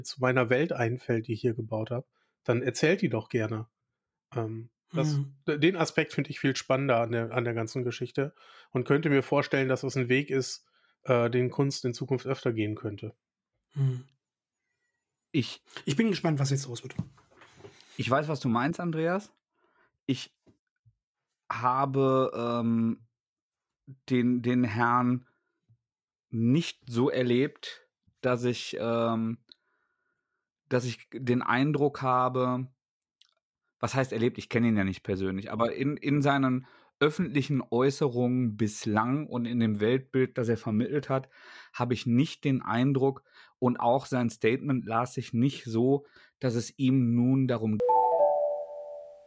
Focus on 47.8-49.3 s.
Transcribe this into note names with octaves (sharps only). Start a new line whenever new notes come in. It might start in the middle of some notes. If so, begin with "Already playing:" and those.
Already playing: B4
A5
G5
F#5
E5
D5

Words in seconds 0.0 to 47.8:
zu meiner Welt einfällt, die ich hier gebaut habe, dann erzählt die doch gerne. Ähm, das, mhm. Den Aspekt finde ich viel spannender an der, an der ganzen Geschichte und könnte mir vorstellen, dass es ein Weg ist, äh, den Kunst in Zukunft öfter gehen könnte. Mhm. Ich, ich bin gespannt, was jetzt raus wird. Ich weiß, was du meinst, Andreas. Ich habe ähm, den, den Herrn nicht so erlebt, dass ich, ähm, dass ich den Eindruck habe, was heißt erlebt, ich kenne ihn ja nicht persönlich, aber in, in seinen öffentlichen Äußerungen bislang und in dem Weltbild, das er vermittelt hat, habe ich nicht den Eindruck und auch sein Statement las ich nicht so, dass es ihm nun darum